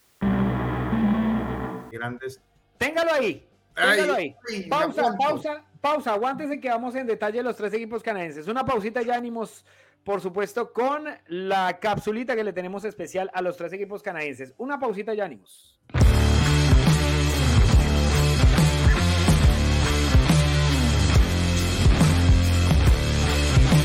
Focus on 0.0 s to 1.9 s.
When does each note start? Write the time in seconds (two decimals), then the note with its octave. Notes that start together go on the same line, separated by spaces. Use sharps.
0.22 C2 B2 G3
0.92 A3
1.03 G#3
1.14 A3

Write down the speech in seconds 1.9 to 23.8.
grandes... Téngalo ahí, téngalo ahí. ay, Pausa, pausa, pausa. Aguántese que vamos en detalle de los tres equipos canadienses. Una pausita ya ánimos, por supuesto, con la capsulita que le tenemos especial a los tres equipos canadienses. Una pausita ya ánimos.